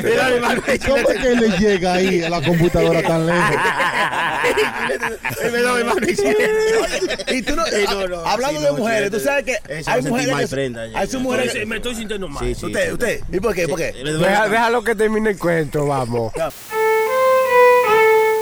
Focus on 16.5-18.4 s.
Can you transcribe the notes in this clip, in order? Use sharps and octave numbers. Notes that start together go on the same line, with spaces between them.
A4
C5
B4
A4